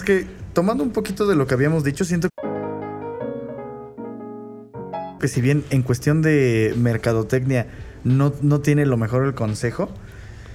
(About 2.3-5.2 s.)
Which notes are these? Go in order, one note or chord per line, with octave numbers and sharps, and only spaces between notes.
C#5
G#1 G#2 D#3 G#3 D#4 G#4 B4
G#4
A#4
G#4
A#4
B4
C#2 B2 A#3 A#4 C#5
C#5
G#4 B4
A#2 G#3 C#4 E4 A#4
G#4
G#4
C#2 C#3 F#3 A#4
E5 G#5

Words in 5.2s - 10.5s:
que si bien en cuestión de mercadotecnia no, no tiene lo mejor el consejo,